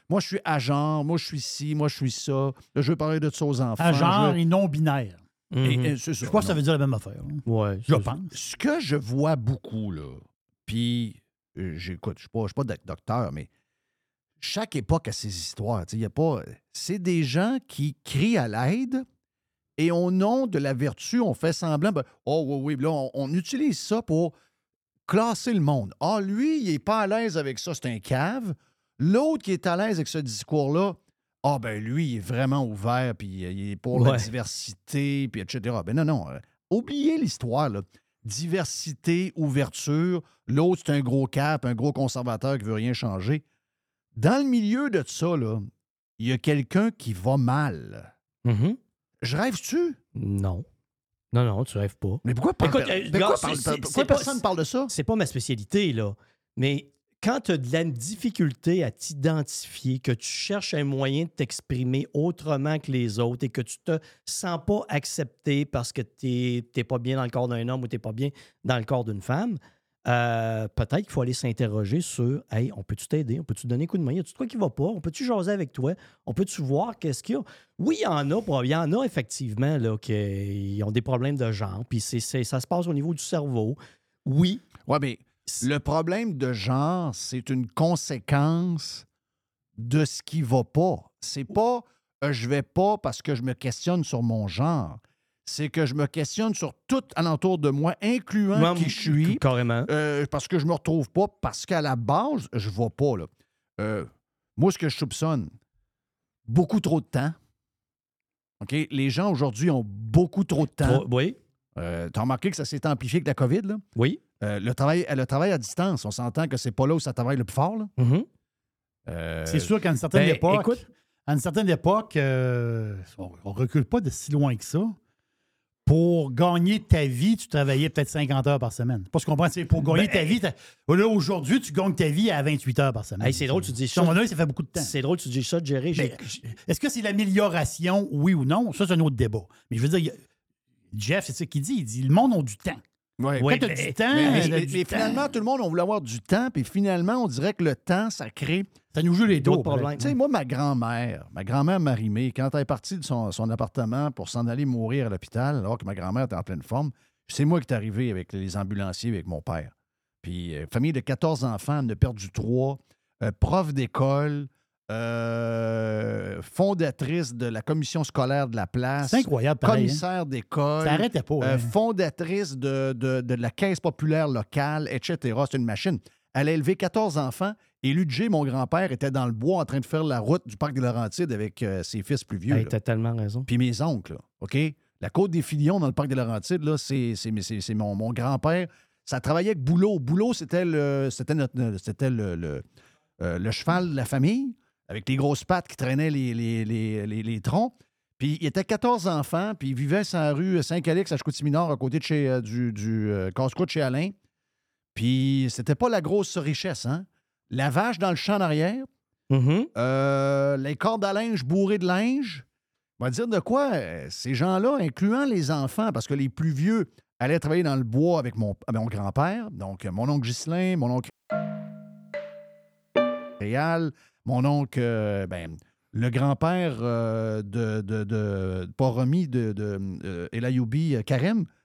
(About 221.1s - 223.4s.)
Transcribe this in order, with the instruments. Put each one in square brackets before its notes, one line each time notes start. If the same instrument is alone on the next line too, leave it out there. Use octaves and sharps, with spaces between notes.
[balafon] D#3 G#3 D#5
D5
[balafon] B3 [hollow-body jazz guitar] D5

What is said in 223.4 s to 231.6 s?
Réal, mon oncle, ben, le grand-père euh, de, de, de, pas Romy, de, de euh, Elayoubi euh, Karem.